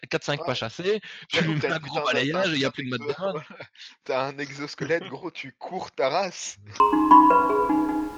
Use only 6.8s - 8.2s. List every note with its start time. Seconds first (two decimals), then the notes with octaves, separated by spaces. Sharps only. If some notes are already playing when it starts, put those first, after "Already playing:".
Already playing: G#4 A#5 C6
6.93 D#4
7.11 D#4 B5 C#6
7.30 B4
7.50 G#4
7.69 D#4
7.89 D#4